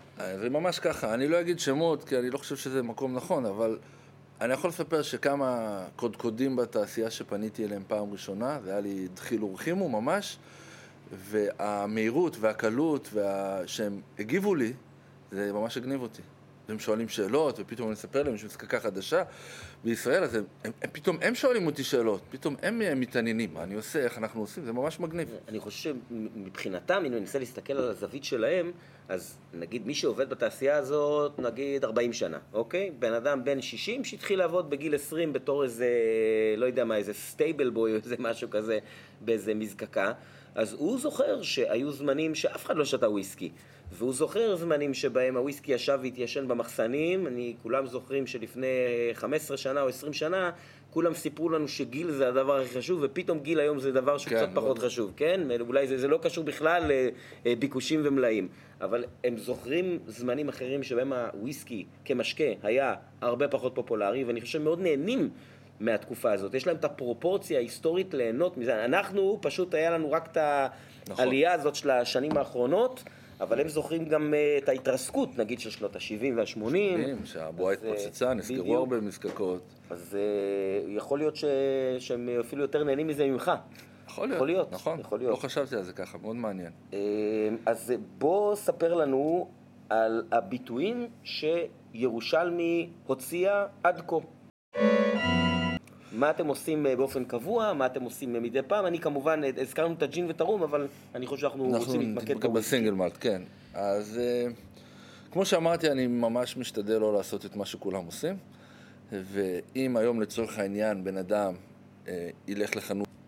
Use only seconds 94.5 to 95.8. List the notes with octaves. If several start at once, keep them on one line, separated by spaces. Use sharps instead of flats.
G#3 A3 B4 C#5 D5
F#2 F3 B3 E5 B5 F6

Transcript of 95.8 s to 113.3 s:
מה אתם עושים באופן קבוע, מה אתם עושים מדי פעם. אני כמובן, הזכרנו את הג'ין ואת הרום, אבל אני חושב שאנחנו אנחנו רוצים להתמקד נתמקד בוויסקי. בסינגל מלט, כן. אז אה, כמו שאמרתי, אני ממש משתדל לא לעשות את מה שכולם עושים. ואם היום לצורך העניין בן אדם אה, ילך לחנות